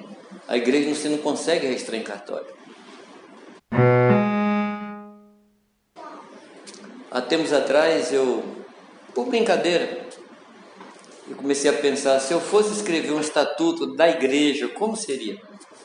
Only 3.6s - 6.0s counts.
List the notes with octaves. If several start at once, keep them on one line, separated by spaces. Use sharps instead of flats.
B2
G#3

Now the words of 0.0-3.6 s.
A igreja você não consegue registrar em cartório.